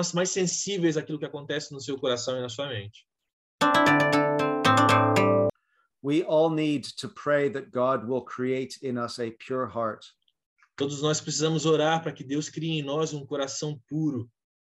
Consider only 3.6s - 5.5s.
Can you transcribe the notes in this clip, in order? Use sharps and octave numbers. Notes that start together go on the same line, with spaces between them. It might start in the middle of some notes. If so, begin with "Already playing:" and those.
C4 D4
E4
D3 D5
D5
D3 A4
C4
A2 C4
D4
A2 C4
G3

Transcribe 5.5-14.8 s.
We all need to pray that God will create in us a pure heart. Todos nós precisamos orar para que Deus crie em nós um coração puro,